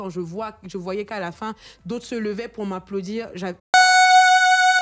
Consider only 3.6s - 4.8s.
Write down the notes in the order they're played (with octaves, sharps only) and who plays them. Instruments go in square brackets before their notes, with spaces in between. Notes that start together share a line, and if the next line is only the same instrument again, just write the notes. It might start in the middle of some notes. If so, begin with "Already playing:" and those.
[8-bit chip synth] F#5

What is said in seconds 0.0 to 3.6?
Quand je vois, je voyais qu'à la fin, d'autres se levaient pour m'applaudir.